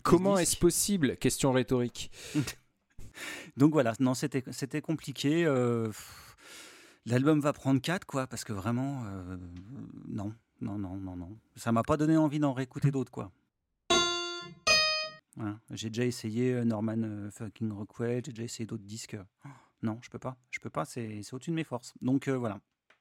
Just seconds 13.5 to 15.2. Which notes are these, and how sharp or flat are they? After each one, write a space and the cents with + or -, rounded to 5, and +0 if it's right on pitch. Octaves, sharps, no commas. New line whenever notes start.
F4 -5
D#5 +0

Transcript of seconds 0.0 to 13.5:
Comment ce est-ce possible? Question rhétorique. Donc voilà, non, c'était compliqué. L'album va prendre 4, quoi, parce que vraiment, non, non, non, non, non. Ça m'a pas donné envie d'en réécouter d'autres, quoi.